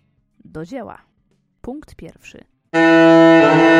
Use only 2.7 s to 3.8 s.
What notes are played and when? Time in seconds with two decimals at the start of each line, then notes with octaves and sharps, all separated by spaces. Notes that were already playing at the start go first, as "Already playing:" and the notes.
2.74 E3
3.41 D3
3.49 D#3
3.55 E3